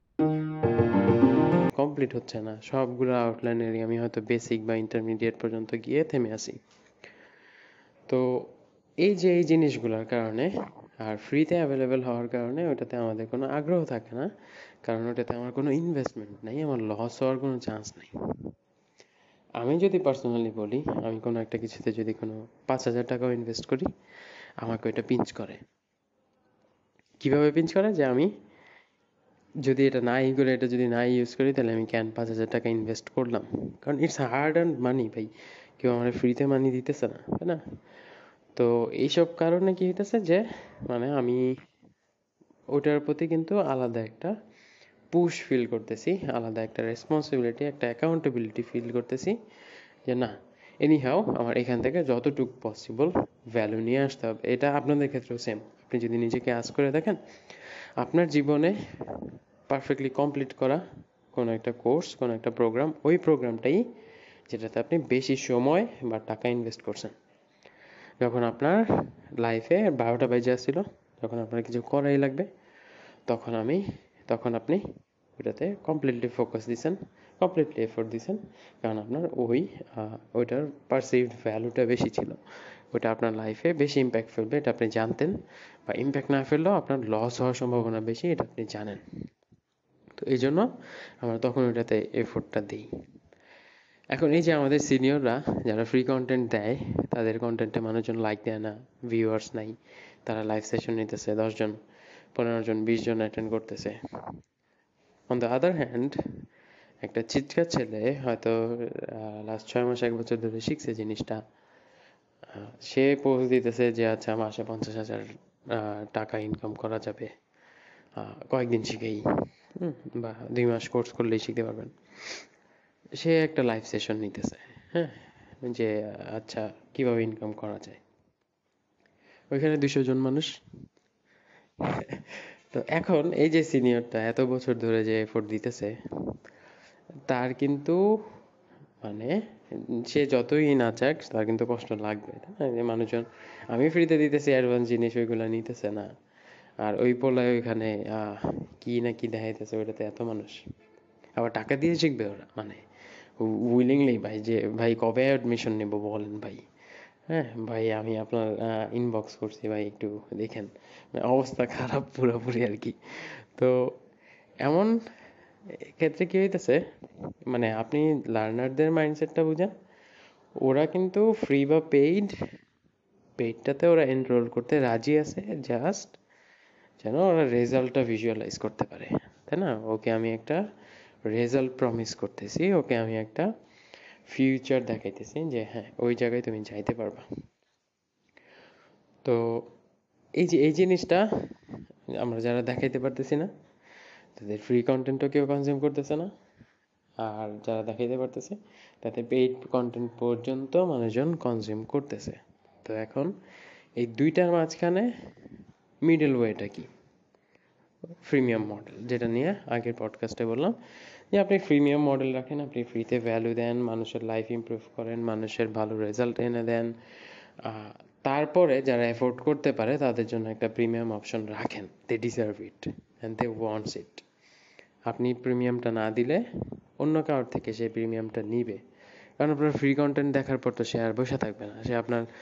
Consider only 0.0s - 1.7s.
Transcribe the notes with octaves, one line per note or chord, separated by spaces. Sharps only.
D#3
A#2
A#2
G2
A#2
C3
D#3
F3